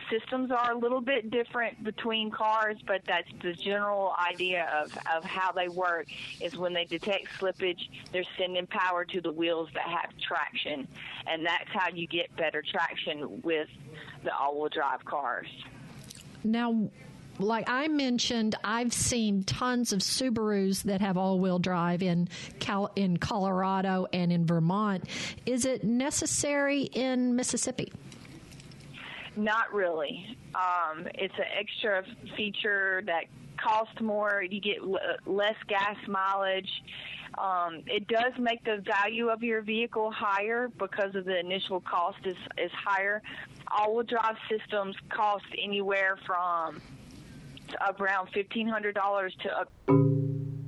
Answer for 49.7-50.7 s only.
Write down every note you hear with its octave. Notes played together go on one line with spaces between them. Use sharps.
A#2 D3 C#4 G4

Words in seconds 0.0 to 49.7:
systems are a little bit different between cars but that's the general idea of of how they work is when they detect slippage they're sending power to the wheels that have traction. And that's how you get better traction with the all-wheel drive cars. Now like I mentioned, I've seen tons of Subarus that have all-wheel drive in Cal- in Colorado and in Vermont. Is it necessary in Mississippi? Not really. Um, it's an extra feature that costs more. You get l- less gas mileage. Um, it does make the value of your vehicle higher because of the initial cost is, is higher. All-wheel drive systems cost anywhere from around fifteen hundred dollars to up